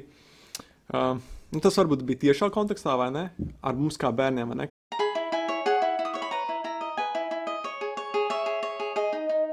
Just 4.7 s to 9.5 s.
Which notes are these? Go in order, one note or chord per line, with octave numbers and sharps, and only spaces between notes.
A#5
G#4 B5
E4
E4 G#5
C#5
G#4 F#5
E4
E4
D#6
C#5 C#6
B5
B4 A#5
E4
E4 A#5
D#5
B4 G#5
E4
E4
D#5
C#5
G#4
C#5
G#4
C#5 E5
G#4
C#5
G#4
G#4 D#5
D#4
D#4